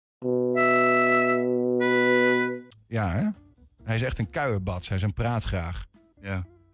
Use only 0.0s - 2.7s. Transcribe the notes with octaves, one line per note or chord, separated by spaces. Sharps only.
B2
E5
B4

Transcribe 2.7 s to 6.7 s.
Ja, hè? Hij is echt een kuierbats. Hij is een praatgraag. Ja.